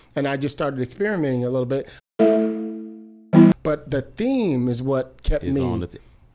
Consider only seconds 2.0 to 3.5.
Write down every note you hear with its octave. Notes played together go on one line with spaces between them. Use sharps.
A3 E4 A4 E5
E3 G3 B3 E4